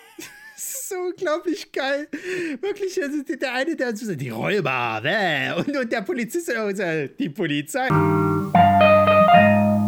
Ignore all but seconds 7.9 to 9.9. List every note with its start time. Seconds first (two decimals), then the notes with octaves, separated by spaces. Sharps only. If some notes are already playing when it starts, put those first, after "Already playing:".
Already playing: G2 D#3 G3
8.54 G2 F3 F5
8.81 D#5
9.07 D#5
9.28 F5
9.34 G#2 F3 D#5